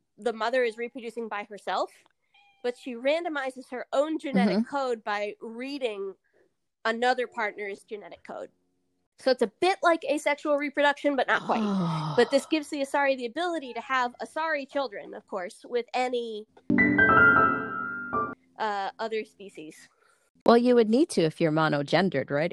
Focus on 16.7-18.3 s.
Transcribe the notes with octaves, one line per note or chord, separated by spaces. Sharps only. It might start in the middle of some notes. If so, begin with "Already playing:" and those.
Already playing: B2 G3 D4
B6
G6
E6
F6
E6
D6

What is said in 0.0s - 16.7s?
The mother is reproducing by herself, but she randomizes her own genetic Mm-hmm. code by reading another partner's genetic code. So it's a bit like asexual reproduction, but not quite. But this gives the Asari the ability to have Asari children, of course, with any